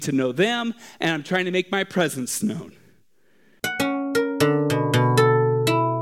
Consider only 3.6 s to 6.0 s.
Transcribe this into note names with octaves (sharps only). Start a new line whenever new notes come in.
F#5
C#4
A#4
D3
B2
B2
A4
E4